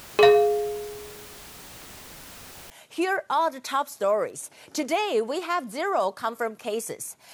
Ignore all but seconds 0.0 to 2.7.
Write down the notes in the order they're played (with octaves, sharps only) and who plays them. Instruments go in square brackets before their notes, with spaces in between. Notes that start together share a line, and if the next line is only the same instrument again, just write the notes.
[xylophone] G#4 F5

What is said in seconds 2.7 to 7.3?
Here are the top stories. Today, we have zero confirmed cases.